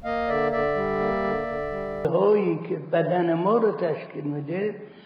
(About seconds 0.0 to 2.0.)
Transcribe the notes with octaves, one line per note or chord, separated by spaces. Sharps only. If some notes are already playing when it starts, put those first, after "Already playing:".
A#3 D#5 F5
D3 D5 E5
D3 D5 E5
G3
A#3
D3
D3
G3